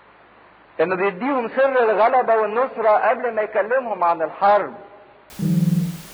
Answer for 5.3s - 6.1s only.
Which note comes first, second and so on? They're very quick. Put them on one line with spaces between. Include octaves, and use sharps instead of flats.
G3 D#3 F3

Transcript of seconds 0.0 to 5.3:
انه بيديهم سر الغلبة والنصرة قبل ما يكلمهم عن الحرب